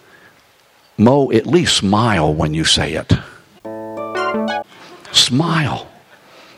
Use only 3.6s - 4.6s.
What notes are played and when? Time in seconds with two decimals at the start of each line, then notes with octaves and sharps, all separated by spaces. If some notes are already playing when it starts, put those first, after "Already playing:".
3.65 A2
3.97 D5
4.15 F#4 C6 F6
4.34 A3
4.48 F#5 G#5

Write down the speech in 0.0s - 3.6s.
Mo, at least smile when you say it.